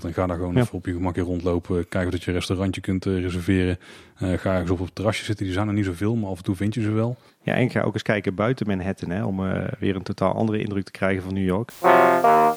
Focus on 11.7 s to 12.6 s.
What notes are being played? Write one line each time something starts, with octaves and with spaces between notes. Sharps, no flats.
C3 F3 F#3
D#2 A#3